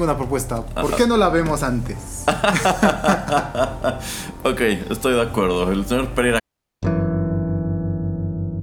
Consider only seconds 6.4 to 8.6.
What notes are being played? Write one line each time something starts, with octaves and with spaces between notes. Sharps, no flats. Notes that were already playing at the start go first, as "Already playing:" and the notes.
G1 F#2 E3